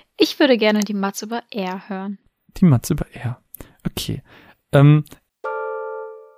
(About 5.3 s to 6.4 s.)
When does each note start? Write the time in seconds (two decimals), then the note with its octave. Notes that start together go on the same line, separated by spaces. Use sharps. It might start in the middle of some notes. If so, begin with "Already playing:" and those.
5.44 A4 C5 D5 A5 D6 F6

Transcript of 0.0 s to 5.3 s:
Ich würde gerne die Matze über R hören. Die Matze über R. Okay. Ähm,